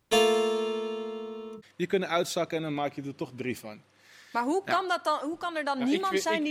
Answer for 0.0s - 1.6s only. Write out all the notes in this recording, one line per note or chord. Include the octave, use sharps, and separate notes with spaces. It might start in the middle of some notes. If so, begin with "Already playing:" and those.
A3 A#3 F4 A4 F5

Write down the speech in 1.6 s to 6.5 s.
Die kunnen uitzakken en dan maak je er toch drie van. Maar hoe kan, dat dan, hoe kan er dan Ja, ik niemand zijn ik, die